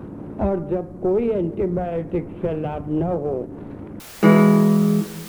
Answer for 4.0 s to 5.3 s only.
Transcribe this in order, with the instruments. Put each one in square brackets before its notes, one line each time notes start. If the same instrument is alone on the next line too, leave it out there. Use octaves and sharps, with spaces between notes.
[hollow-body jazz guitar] E3 G#3